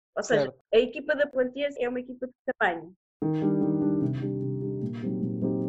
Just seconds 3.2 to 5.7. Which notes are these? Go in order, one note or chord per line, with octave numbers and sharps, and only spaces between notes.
D#3
G3 D4
D#3
G3 D4
C3
G3 D4 G4
C3
G3 D4 G4
A#2
F#3 C4 D#4 G4
A#2
F#3 C4 D#4 G4